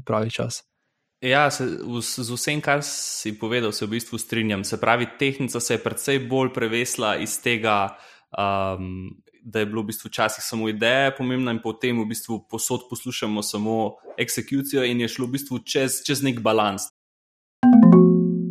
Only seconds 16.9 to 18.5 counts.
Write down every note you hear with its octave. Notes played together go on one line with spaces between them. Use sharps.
B3
A3
F3
F#4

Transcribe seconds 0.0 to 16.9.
pravi čas. Ja, se, v, z vsem, kar si povedal, se v bistvu strinjam. Se pravi, tehnika se je precej bolj prevesla iz tega, um, da je bilo v bistvu včasih samo ideja pomembna in potem v bistvu posod poslušamo samo eksekucijo in je šlo v bistvu čez, čez nek balans.